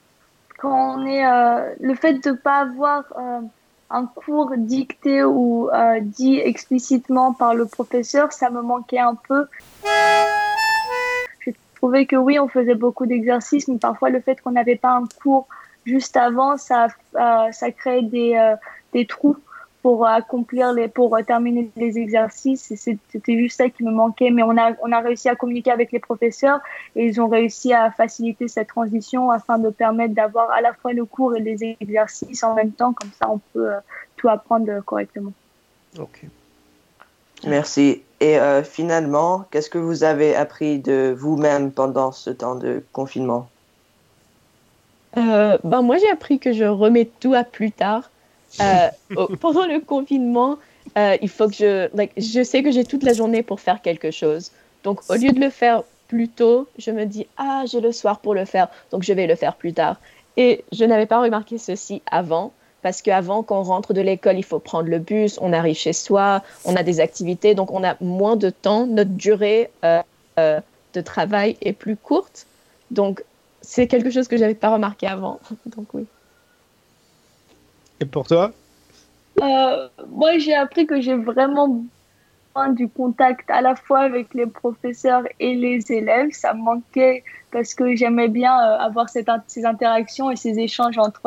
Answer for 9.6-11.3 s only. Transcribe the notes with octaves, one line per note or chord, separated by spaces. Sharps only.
G#4 E5 G#5
G#5
A5
B4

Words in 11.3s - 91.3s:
Je trouvais que oui, on faisait beaucoup d'exercices, mais parfois le fait qu'on n'avait pas un cours juste avant, ça, euh, ça créait des, euh, des trous pour accomplir les, pour terminer les exercices. Et c'était juste ça qui me manquait, mais on a, on a réussi à communiquer avec les professeurs et ils ont réussi à faciliter cette transition afin de permettre d'avoir à la fois le cours et les exercices en même temps. Comme ça, on peut tout apprendre correctement. Ok. Merci. Et euh, finalement, qu'est-ce que vous avez appris de vous-même pendant ce temps de confinement? Euh, ben Moi, j'ai appris que je remets tout à plus tard. Euh, pendant le confinement, il faut que je... Like, je sais que j'ai toute la journée pour faire quelque chose. Donc, au lieu de le faire plus tôt, je me dis, ah, j'ai le soir pour le faire, donc je vais le faire plus tard. Et je n'avais pas remarqué ceci avant parce qu'avant qu'on rentre de l'école, il faut prendre le bus, on arrive chez soi, on a des activités, donc on a moins de temps, notre durée euh, euh, de travail est plus courte. Donc c'est quelque chose que j'avais pas remarqué avant. Donc oui. Et pour toi? Euh, Moi, j'ai appris que j'ai vraiment du contact à la fois avec les professeurs et les élèves. Ça me manquait parce que j'aimais bien euh, avoir ces interactions et ces échanges entre